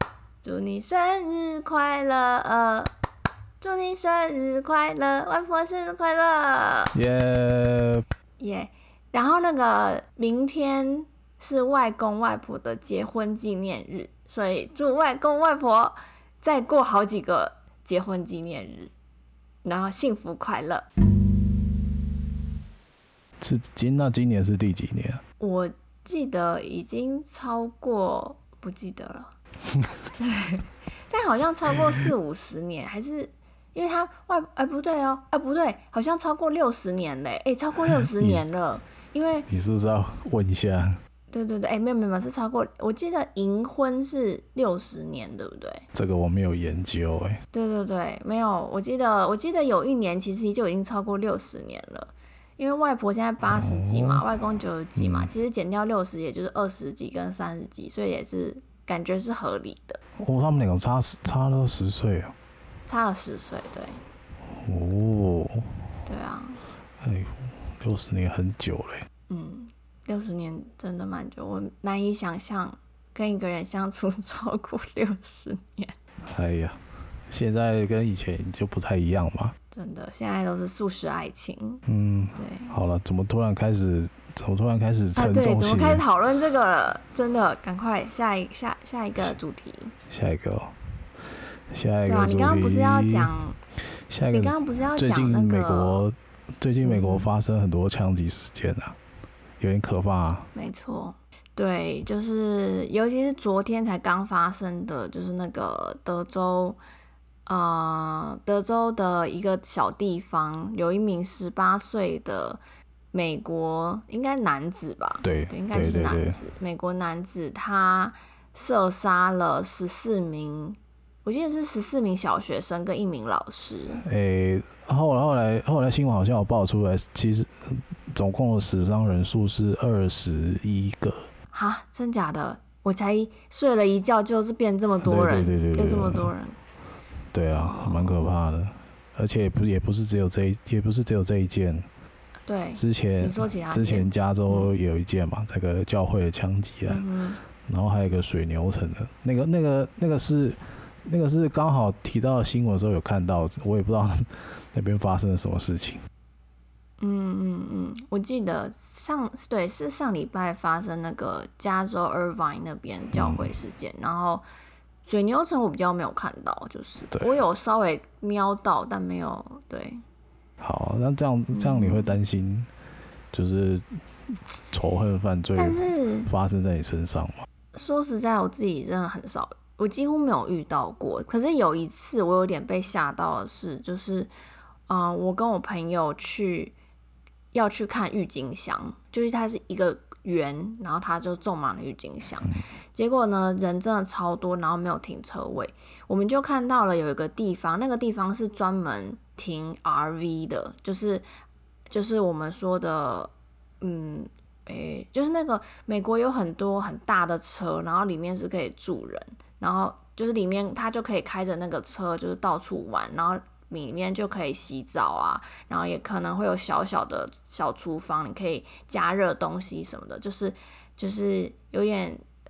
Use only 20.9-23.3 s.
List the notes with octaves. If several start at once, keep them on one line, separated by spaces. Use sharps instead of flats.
G1 D2